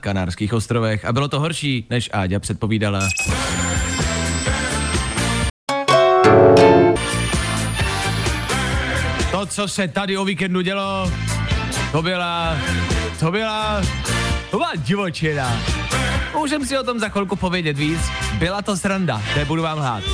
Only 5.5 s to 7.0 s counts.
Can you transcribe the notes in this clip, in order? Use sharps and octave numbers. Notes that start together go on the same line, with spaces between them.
C#4
F#4 C5 E5
F#2 A2 C#3 D4
F3 F4 A4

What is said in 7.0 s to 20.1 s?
To, co se tady o víkendu dělo, To byla, to byla, to byla divočina. Můžeme si o tom za chvilku povědět víc. Byla to sranda, nebudu vám lhát.